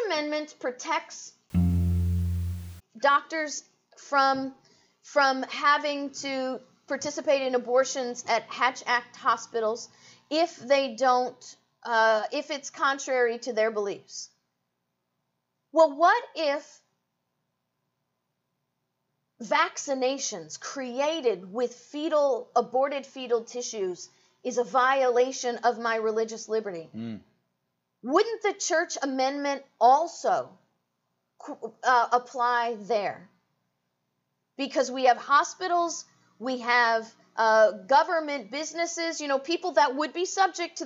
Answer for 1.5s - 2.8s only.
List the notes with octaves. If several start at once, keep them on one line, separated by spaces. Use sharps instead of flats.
F2